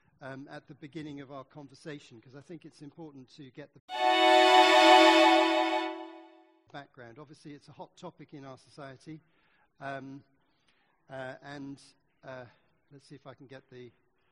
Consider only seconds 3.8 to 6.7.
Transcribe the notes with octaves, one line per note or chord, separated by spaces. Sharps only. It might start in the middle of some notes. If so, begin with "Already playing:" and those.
E4 F#4 D#5 F#5 A5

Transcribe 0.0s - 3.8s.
um, at the beginning of our conversation because I think it's important to get the